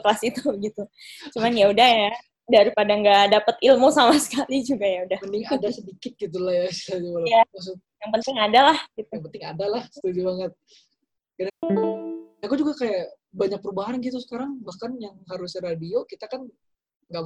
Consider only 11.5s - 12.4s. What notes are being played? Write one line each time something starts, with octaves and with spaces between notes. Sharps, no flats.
E4
G3
A4
E4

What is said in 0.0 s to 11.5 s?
kelas itu gitu. Cuman ya udah ya daripada nggak dapet ilmu sama sekali juga ya udah. mending ada sedikit gitu lah ya Iya. maksud Yang penting ada lah gitu. yang penting ada lah setuju banget dan